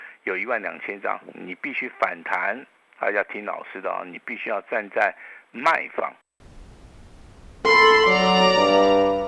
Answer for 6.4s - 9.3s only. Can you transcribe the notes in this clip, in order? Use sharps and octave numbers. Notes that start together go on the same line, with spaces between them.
A4 B5 C6
F#3 D5 A#5
G2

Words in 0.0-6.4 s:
有一万两千张，你必须反弹，还要听老师的啊，你必须要站在卖方，